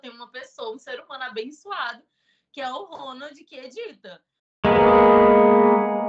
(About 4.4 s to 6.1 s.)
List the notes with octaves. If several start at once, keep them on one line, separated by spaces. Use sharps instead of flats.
G#3 A#3 B3 G#4